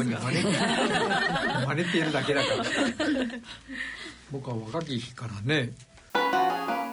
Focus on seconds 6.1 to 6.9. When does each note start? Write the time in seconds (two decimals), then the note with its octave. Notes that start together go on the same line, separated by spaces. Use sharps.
6.15 C#4 B4
6.33 F3 F#4
6.50 C#4 G#4
6.68 A#3 B4